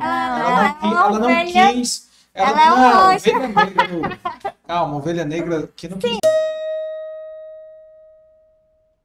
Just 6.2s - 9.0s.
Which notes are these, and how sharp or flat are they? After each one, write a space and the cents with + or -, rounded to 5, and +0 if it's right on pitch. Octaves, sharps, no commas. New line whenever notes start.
D#5 +15